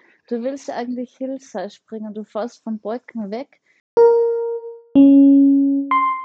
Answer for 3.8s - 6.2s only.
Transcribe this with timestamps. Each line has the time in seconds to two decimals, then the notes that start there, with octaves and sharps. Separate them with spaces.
3.97 A#4
4.95 C#4
5.91 C6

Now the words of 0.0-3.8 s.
du willst eigentlich Hillside springen, du fährst von Balken weg.